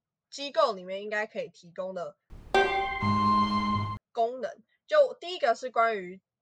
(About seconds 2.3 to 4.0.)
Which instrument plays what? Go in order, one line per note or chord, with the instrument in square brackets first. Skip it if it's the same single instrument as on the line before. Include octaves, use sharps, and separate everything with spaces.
[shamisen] G4 [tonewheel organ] C6
[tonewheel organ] G#2 [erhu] C6